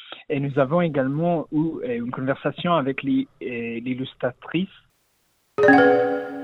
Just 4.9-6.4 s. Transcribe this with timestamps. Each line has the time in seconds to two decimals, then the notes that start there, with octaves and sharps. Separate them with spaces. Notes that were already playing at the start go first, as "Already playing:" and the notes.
5.58 G#4
5.63 D5
5.68 C#4
5.73 F#5
5.78 B4